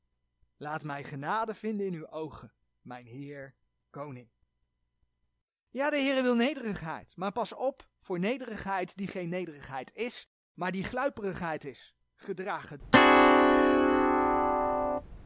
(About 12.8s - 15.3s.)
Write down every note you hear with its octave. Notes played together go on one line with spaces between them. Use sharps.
C4 D4 E4 F#4 G#4